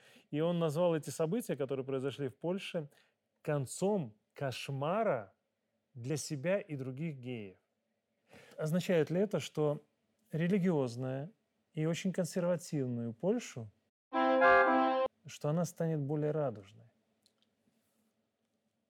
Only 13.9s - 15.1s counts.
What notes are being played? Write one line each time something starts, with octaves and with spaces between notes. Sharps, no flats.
C4 E4
G4 C5 F5 G#5
C4 E4